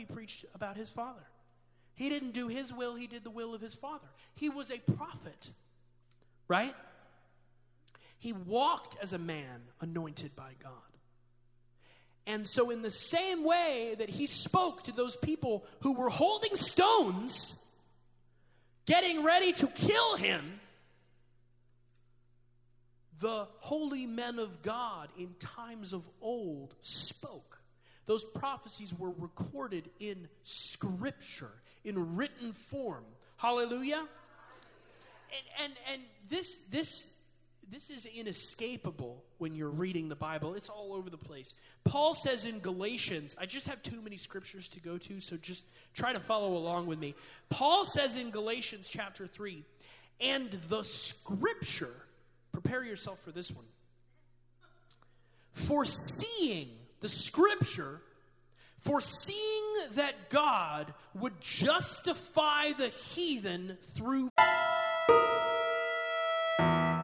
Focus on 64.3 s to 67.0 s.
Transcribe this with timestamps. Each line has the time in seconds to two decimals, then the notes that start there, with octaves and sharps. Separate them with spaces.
64.38 E5 F5 A5 B5
65.09 A#4 D#6
66.59 E2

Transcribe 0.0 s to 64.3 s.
preached about his Father. He didn't do his will, he did the will of his Father. He was a prophet, right? He walked as a man anointed by God. And so, in the same way that he spoke to those people who were holding stones, getting ready to kill him, the holy men of God in times of old spoke. Those prophecies were recorded in scripture, in written form. Hallelujah. And, and, and this, this this is inescapable when you're reading the Bible. It's all over the place. Paul says in Galatians, I just have too many scriptures to go to, so just try to follow along with me. Paul says in Galatians chapter 3, and the scripture, prepare yourself for this one. Foreseeing the scripture, foreseeing that God would justify the heathen through